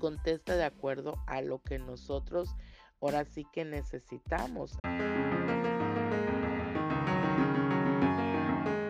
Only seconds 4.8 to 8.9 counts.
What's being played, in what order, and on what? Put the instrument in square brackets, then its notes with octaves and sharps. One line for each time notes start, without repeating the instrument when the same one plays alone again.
[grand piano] F2
G#3
C#3
F3
A#3
A#3
G#2
A#3
G#3
F2
F2
F2
D#3
C#2
F#3
D#3
C#3
C#3
F#3
C#3
F#2
A#3
D#3
F#2
G#3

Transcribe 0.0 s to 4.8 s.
contesta de acuerdo a lo que nosotros ahora sí que necesitamos